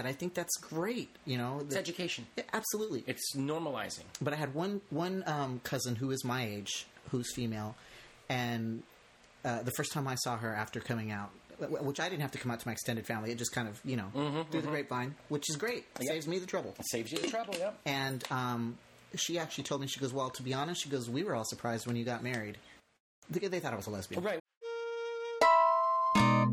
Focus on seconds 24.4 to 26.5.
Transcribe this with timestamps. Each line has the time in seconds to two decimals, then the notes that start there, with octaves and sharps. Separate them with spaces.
24.61 A#4
25.41 E5 B5 C6
26.15 B2 G#3 D#4 D5 D#5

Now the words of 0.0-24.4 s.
I think that's great. You know, It's education. Yeah, absolutely. It's normalizing. But I had one one um, cousin who is my age, who's female, and uh, the first time I saw her after coming out, which I didn't have to come out to my extended family, it just kind of you know through the grapevine, which is great, It saves me the trouble. It saves you the trouble. Yep. And um, she actually told me, she goes, "Well, to be honest, she goes, we were all surprised when you got married." They, they thought I was a lesbian, Right.